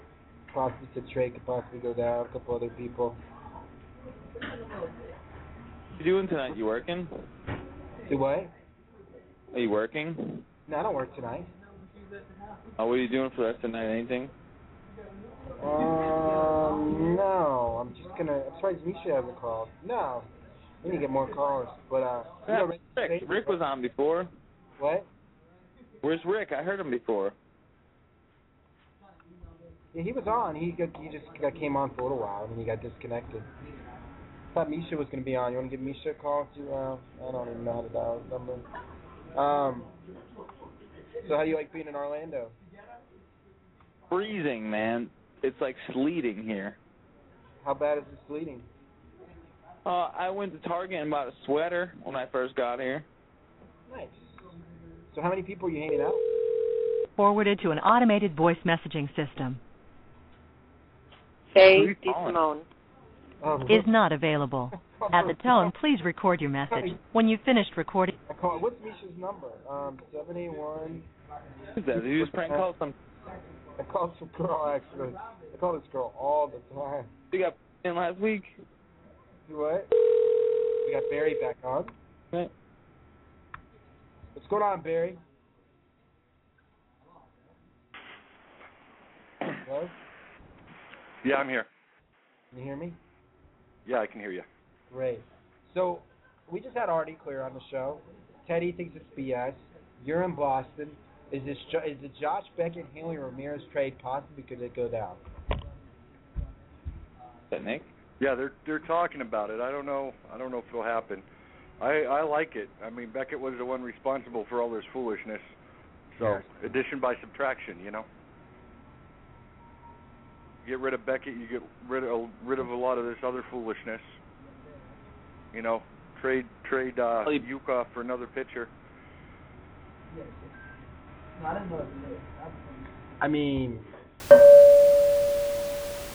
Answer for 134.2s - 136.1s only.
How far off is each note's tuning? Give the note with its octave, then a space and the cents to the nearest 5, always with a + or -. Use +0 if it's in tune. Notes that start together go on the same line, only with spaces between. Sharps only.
D5 -45